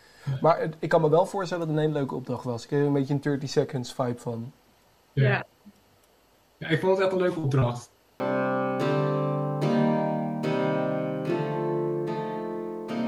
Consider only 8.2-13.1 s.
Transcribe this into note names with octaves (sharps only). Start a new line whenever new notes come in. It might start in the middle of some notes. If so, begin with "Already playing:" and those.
Already playing: C3 G3 A3 D4 G4
D3 G3 C4 G4
D#3 G3 A#3
C3 D#3 G3
D3 F3 A3
F3 A3 D#4
C3 G3 A#3 D#4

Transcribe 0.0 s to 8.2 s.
Maar ik kan me wel voorstellen dat het een hele leuke opdracht was. Ik kreeg er een beetje een 30 seconds vibe van. Ja. Ja. Ja, ik vond het echt een leuke opdracht.